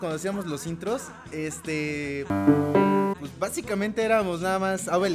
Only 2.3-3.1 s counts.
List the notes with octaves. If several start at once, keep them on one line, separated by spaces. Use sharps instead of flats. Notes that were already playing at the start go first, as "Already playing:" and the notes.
Already playing: G2
D3
G3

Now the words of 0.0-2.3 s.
cuando hacíamos los intros, este,